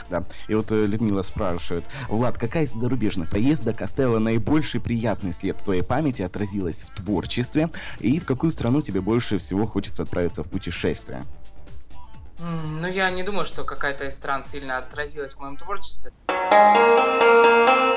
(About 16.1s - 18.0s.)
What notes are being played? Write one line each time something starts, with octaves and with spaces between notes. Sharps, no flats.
F#3
G#3
A#3
C4
A#3
A#3
C4